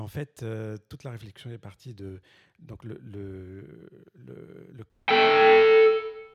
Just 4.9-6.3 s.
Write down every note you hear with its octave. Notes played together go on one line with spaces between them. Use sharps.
A4 G5